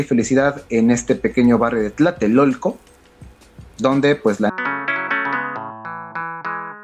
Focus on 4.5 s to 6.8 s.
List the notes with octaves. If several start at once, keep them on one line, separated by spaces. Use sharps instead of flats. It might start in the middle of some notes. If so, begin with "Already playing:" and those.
Already playing: F#3
B3
C#3 A3 C#4
C#4 E4
F#3
A3 C#4
C#3
G#3 B3
A2
E3
E3
E3 G#3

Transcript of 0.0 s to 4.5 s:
felicidad en este pequeño barrio de Tlatelolco, donde pues la